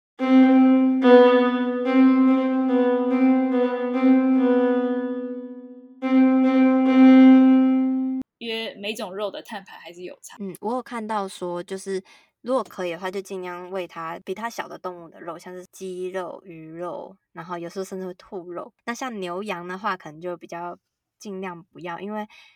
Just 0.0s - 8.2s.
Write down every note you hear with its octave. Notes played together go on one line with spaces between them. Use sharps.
C4
B3
C4
C4
B3
C4
B3
C4
B3
C4
C4
C4